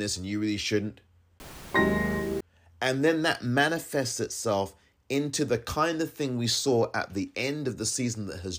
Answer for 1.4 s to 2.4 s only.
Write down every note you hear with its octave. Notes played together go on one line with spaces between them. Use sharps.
D#2 F#3 G#3 E4 G4 C6 A#6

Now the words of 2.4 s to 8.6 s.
and then that manifests itself into the kind of thing we saw at the end of the season that has